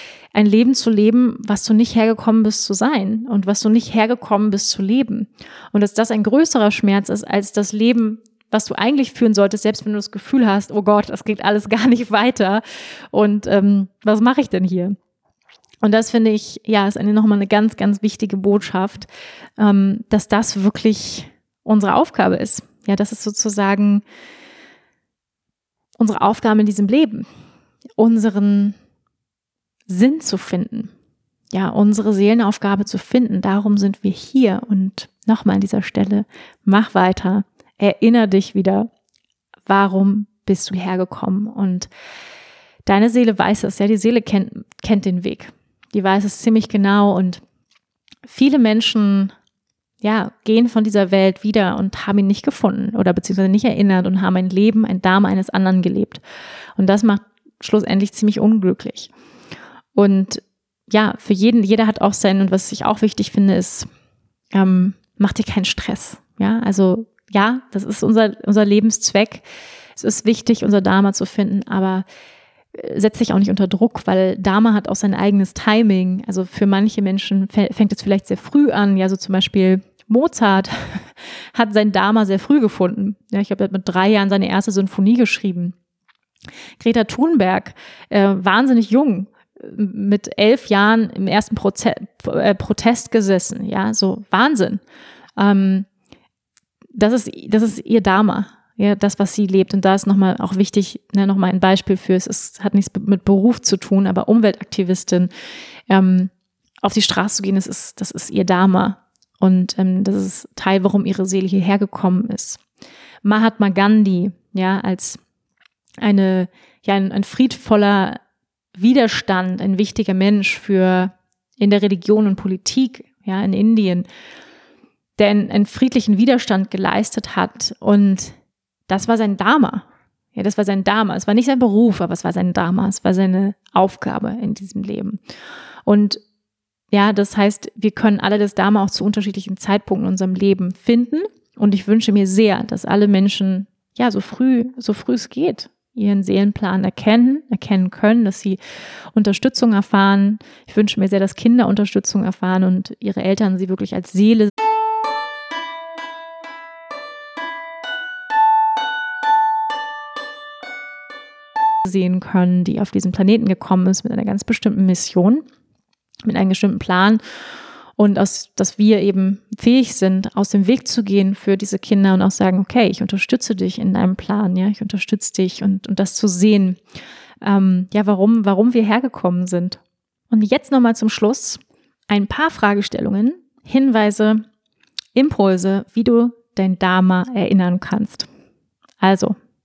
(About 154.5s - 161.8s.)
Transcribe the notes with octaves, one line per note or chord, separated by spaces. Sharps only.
A4
D5
E4
E4
E4
D5
E4
F#5
A5
F#5
A5
D5
D5
F#5
D5
A5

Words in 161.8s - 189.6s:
sehen können, die auf diesen Planeten gekommen ist mit einer ganz bestimmten Mission, mit einem bestimmten Plan und aus, dass wir eben fähig sind, aus dem Weg zu gehen für diese Kinder und auch sagen, okay, ich unterstütze dich in deinem Plan, ja, ich unterstütze dich und, und das zu sehen, ähm, ja, warum, warum wir hergekommen sind. Und jetzt nochmal zum Schluss ein paar Fragestellungen, Hinweise, Impulse, wie du dein Dharma erinnern kannst. Also,